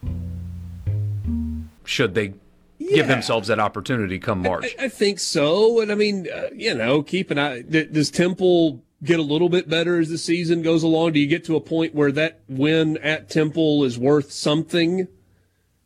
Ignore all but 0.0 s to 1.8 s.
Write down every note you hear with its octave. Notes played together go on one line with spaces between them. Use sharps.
B1 F2 B2
G#2
D#2 A#3